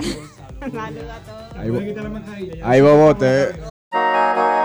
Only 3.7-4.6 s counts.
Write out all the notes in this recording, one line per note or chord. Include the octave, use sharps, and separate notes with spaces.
F#3 A#3 D#4 F#4 A#5
G#5
F#3 A#3 D#4 F#4 G#5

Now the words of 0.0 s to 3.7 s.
Saludos a todos. Ahí, ya. ahí bobote.